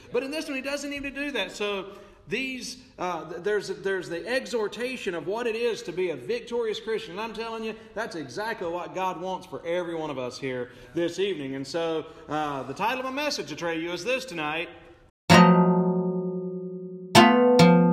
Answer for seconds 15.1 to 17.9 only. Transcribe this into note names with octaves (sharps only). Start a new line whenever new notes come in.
F3 F#3 A3 F4 D#5
A3 B3 F4
F3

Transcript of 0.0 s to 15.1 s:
But in this one, he doesn't even do that. So these uh, there's there's the exhortation of what it is to be a victorious Christian. And I'm telling you, that's exactly what God wants for every one of us here this evening. And so, uh, the title of my message to tell you is this tonight: